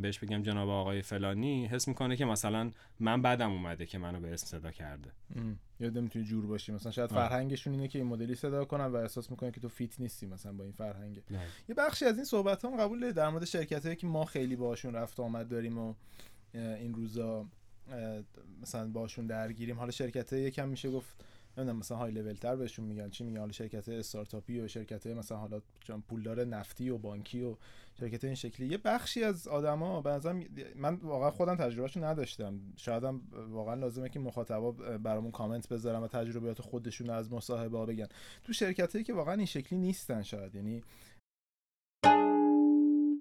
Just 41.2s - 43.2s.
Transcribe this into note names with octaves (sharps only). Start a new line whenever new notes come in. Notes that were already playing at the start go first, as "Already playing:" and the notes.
D4 G#4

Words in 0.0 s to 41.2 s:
بهش بگم جناب آقای فلانی حس می‌کنه که مثلا من بعدم اومده که منو به اسم صدا کرده. یاد می‌تونی جور باشی مثلا شاید فرهنگشون اینه که این مدلی صدا کنن و احساس می‌کنن که تو فیت نیستی مثلا با این فرهنگ یه بخشی از این صحبت هم قبول در مورد شرکت هایی که ما خیلی باشون رفت آمد داریم و این روزا مثلا باشون درگیریم. حالا شرکت یکم میشه گفت نمی‌دونم مثلا های لول تر بهشون میگن چی میگن؟ حالا شرکت استارتاپی و شرکت مثلا حالا پولدار نفتی و بانکی و شرکت این شکلی. یه بخشی از آدما به من واقعا خودم تجربهشو نداشتم. شایدم واقعا لازمه که مخاطبا برامون کامنت بذارن و تجربیات خودشون از مصاحبه بگن. تو شرکتایی که واقعا این شکلی نیستن شاید. یعنی